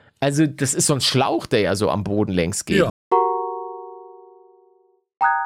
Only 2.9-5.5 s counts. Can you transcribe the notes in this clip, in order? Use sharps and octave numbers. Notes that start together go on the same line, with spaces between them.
F#4 G4 A#4 F#5 A#5 C#6
G5 A#5 D#6 F#6 G#6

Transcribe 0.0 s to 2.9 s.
also das ist so ein Schlauch, der ja so am Boden längs geht. Ja.